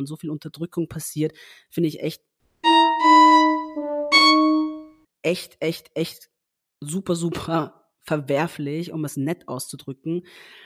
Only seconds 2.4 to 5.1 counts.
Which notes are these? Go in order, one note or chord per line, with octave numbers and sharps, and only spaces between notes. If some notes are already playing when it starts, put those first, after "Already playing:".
E4 A#5
D#4 B5
D4
D#4 C#6